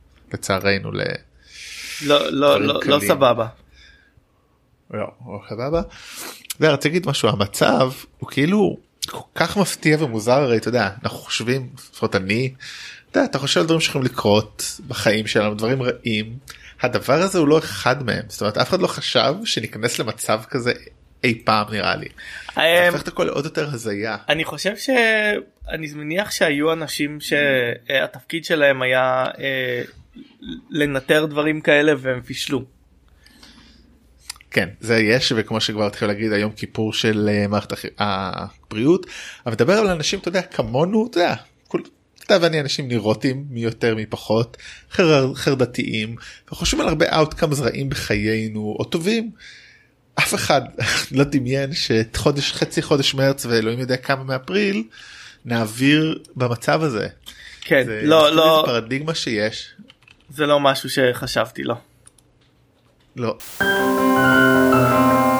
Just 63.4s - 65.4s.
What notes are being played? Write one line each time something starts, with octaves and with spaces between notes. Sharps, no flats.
G3 G6
C4
C4
C3 F#6
F6
C3 F#6
F2
B2 E6
C4
C4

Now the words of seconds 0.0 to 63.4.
לצערנו ל... לא לא לא לא. סבבה. לא, לא, סבבה. ורציתי להגיד משהו המצב הוא כאילו כל כך מפתיע ומוזר הרי אתה יודע אנחנו חושבים לפחות אני אתה, אתה חושב על דברים שיכולים לקרות בחיים שלנו דברים רעים הדבר הזה הוא לא אחד מהם זאת אומרת אף אחד לא חשב שניכנס למצב כזה אי פעם נראה לי. זה אה, הופך את הכל לעוד יותר הזיה. אני חושב שאני מניח שהיו אנשים שהתפקיד שלהם היה אה, לנטר דברים כאלה והם פישלו. כן זה יש וכמו שכבר התחילו להגיד היום כיפור של אה, מערכת הבריאות אבל מדבר על אנשים אתה יודע כמונו אתה יודע. אתה ואני אנשים נירוטים מי יותר מי פחות חר, חרדתיים וחושבים על הרבה outcomes רעים בחיינו או טובים. אף אחד לא דמיין שאת חודש חצי חודש מרץ ואלוהים יודע כמה מאפריל נעביר במצב הזה. כן זה לא לא פרדיגמה שיש. זה לא משהו שחשבתי לא. לא,